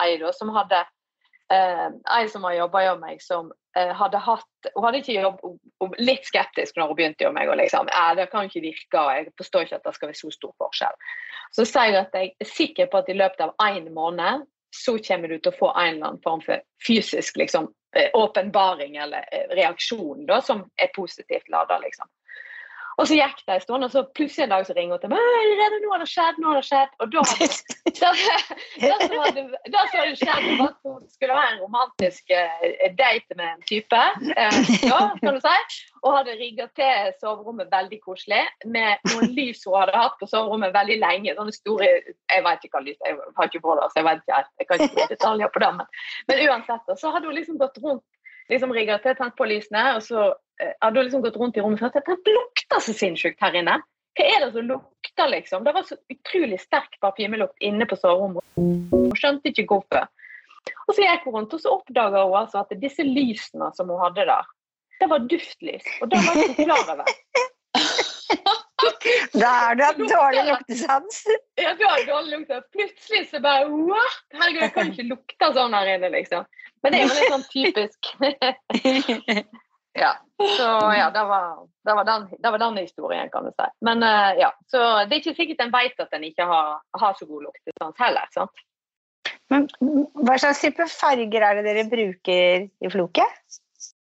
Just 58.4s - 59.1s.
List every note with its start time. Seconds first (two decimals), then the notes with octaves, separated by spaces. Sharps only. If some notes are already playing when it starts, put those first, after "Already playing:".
58.57 F3
58.92 B3 F#4 C#5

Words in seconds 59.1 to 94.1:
Hun skjønte ikke hvorfor. Og så gikk hun rundt, og så oppdaga hun altså at disse lysene som hun hadde der, det var duftlys. Og det var hun klar over. Da har du hatt dårlig luktesans. Ja, du har dårlig luktesans. Plutselig så bare What? Herregud, jeg kan ikke lukte sånn her inne, liksom. Men det er jo litt sånn typisk. Ja. Så ja, det var, det, var den, det var, den, historien, kan du si. Men uh, ja, så det er ikke sikkert en vet at en ikke har, har så god luktesans heller. sant? Men Hva slags type farger er det dere bruker i floket?